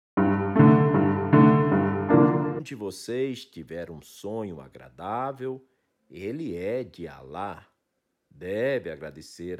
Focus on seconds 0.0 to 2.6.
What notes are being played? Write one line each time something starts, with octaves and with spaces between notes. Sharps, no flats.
G2
D3 A3
G2
D3 A3
G2
D3 F3 A#3 D4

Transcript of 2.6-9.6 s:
de vocês tiver um sonho agradável, ele é de Alá. Deve agradecer